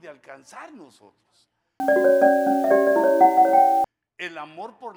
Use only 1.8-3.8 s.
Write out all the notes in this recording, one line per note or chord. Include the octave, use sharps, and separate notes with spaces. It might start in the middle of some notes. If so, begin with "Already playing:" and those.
Already playing: C#4
D5
F#4
C#5
C#4 D5
C#4
E5
G4 D5
D5
E4
C#5
E4 F#5
F#5
C#5
G5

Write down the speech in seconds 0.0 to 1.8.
de alcanzar nosotros.